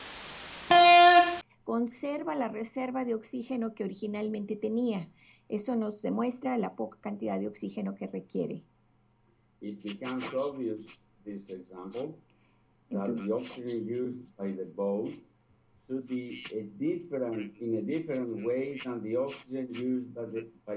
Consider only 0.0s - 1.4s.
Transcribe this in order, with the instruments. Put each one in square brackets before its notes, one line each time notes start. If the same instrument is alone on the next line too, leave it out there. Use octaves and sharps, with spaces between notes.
[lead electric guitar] F4